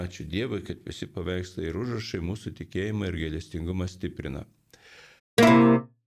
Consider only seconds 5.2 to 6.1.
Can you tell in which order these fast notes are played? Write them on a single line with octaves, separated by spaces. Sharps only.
A#3 E4 C3